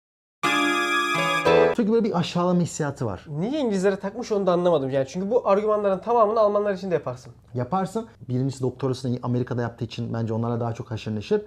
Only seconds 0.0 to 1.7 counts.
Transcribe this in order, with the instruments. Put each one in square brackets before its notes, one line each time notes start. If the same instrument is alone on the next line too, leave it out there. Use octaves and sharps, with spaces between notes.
[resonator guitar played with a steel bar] G#3 D4 F4 [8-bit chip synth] D6 D#6 G#6
[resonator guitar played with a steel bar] E3 C#5
[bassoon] E2 [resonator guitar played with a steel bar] A4 B4 C5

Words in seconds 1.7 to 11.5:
Çünkü böyle bir aşağılama hissiyatı var. Niye İngilizlere takmış onu da anlamadım. Yani çünkü bu argümanların tamamını Almanlar için de yaparsın. Yaparsın. Birincisi doktorasını Amerika'da yaptığı için bence onlarla daha çok haşır neşir.